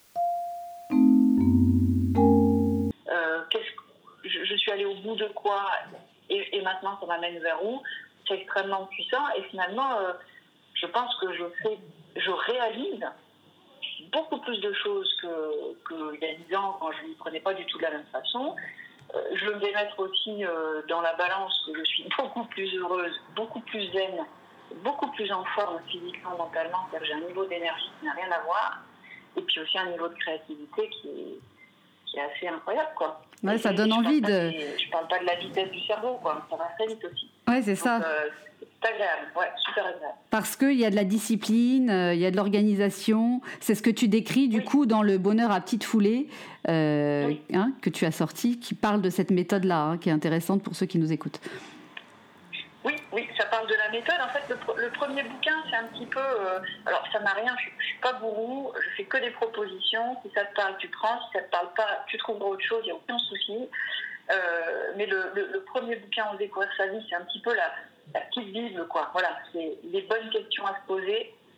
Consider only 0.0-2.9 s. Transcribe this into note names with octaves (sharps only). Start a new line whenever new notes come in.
F5
A3 C4 D#4
F#2 B3
A3 C#4 A#4 G5 G#5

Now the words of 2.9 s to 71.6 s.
euh, qu'est-ce je, je, suis allée au bout de quoi et, maintenant ça m'amène vers où, c'est extrêmement puissant et finalement euh, je pense que je fais, je réalise beaucoup plus de choses que qu'il y a dix ans quand je ne prenais pas du tout de la même façon. Euh, je veux me démettre aussi euh, dans la balance que je suis beaucoup plus heureuse, beaucoup plus zen, beaucoup plus en forme physiquement, mentalement, c'est-à-dire j'ai un niveau d'énergie qui n'a rien à voir et puis aussi un niveau de créativité qui est, qui est assez incroyable, quoi. Ouais, ça donne envie de. je parle pas de la vitesse du cerveau, quoi. Ça va très vite aussi. Ouais, c'est ça. Euh, c'est agréable, ouais, super agréable. Parce qu'il y a de la discipline, euh, il y a de l'organisation. C'est ce que tu décris, du coup, dans le bonheur à petite foulée, euh, hein, que tu as sorti, qui parle de cette méthode-là, hein, qui est intéressante pour ceux qui nous écoutent. Oui, oui, ça parle de la méthode. En fait, le, premier bouquin, c'est un petit peu. Euh, alors, ça n'a rien. Je, suis pas gourou. Je fais que des propositions. Si ça te parle, tu prends. Si ça te parle pas, tu trouveras autre chose. Il n'y a aucun souci. Euh, mais le, premier bouquin, On découvrir sa vie, c'est un petit peu la, petite bible, quoi. Voilà, c'est les bonnes questions à se poser.